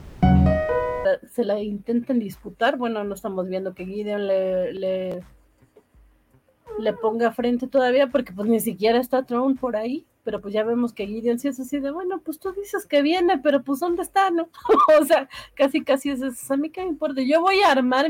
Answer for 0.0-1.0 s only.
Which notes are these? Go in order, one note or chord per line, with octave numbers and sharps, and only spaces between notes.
D#2 C#3 F#3 C#4 F#5
D#5
B4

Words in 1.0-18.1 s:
se la intenten disputar. Bueno, no estamos viendo que Gideon le, le, ponga frente todavía, porque pues ni siquiera está Throne por ahí pero pues ya vemos que Gideon sí es así de, bueno, pues tú dices que viene, pero pues ¿dónde está, no? o sea, casi casi es eso, a mí qué me importa, yo voy a armar